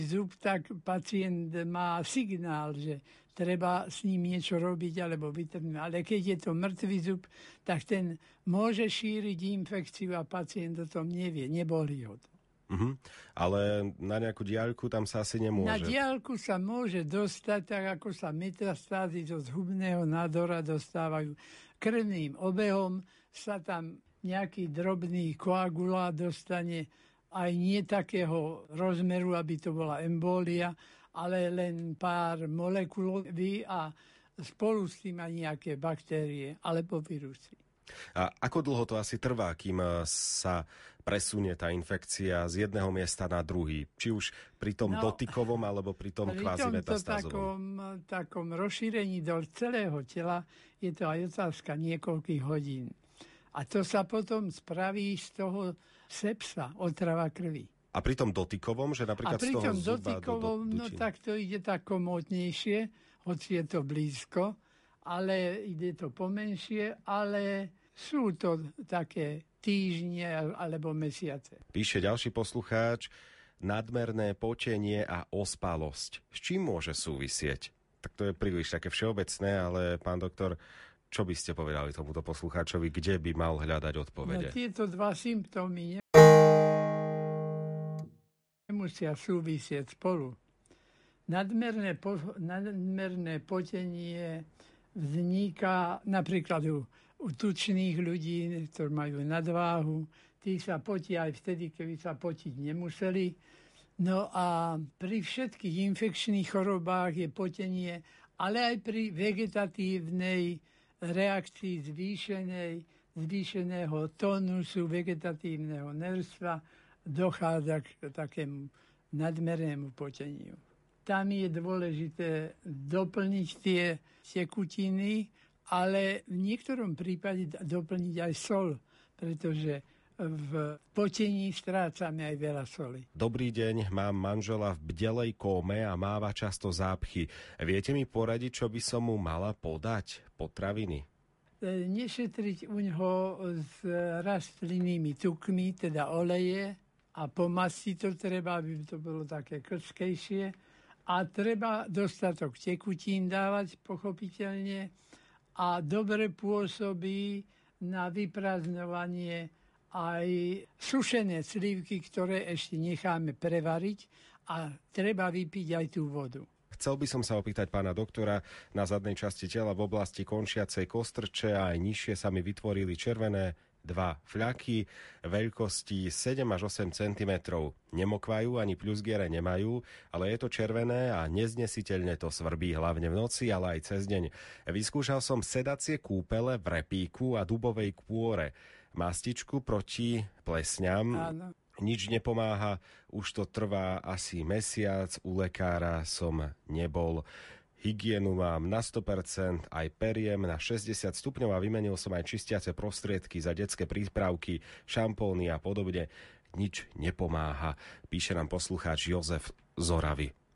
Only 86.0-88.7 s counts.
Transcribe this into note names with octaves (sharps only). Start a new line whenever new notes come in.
D#3 G#3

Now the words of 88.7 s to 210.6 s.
nemusia súvisieť spolu. Nadmerné, po, nadmerné potenie vzniká napríklad u, u tučných ľudí, ktorí majú nadváhu. Tí sa potia aj vtedy, keby sa potiť nemuseli. No a pri všetkých infekčných chorobách je potenie, ale aj pri vegetatívnej reakcii zvýšenej, zvýšeného tonusu vegetatívneho nerstva dochádza k takému nadmernému poteniu tam je dôležité doplniť tie tekutiny, ale v niektorom prípade doplniť aj sol, pretože v potení strácame aj veľa soli. Dobrý deň, mám manžela v bdelej kóme a máva často zápchy. Viete mi poradiť, čo by som mu mala podať? Potraviny? E, nešetriť u ňoho s rastlinnými tukmi, teda oleje a pomasti to treba, aby to bolo také krskejšie a treba dostatok tekutín dávať, pochopiteľne, a dobre pôsobí na vyprázdňovanie aj sušené slivky, ktoré ešte necháme prevariť a treba vypiť aj tú vodu. Chcel by som sa opýtať pána doktora, na zadnej časti tela v oblasti končiacej kostrče a aj nižšie sa mi vytvorili červené dva fľaky veľkosti 7 až 8 cm. Nemokvajú ani plusgiere nemajú, ale je to červené a neznesiteľne to svrbí hlavne v noci, ale aj cez deň. Vyskúšal som sedacie kúpele v repíku a dubovej kôre. Mastičku proti plesňam. Áno. Nič nepomáha, už to trvá asi mesiac, u lekára som nebol. Hygienu mám na 100%, aj periem na 60 stupňov a vymenil som aj čistiace prostriedky za detské prípravky, šampóny a podobne. Nič nepomáha, píše nám poslucháč Jozef Zoravy.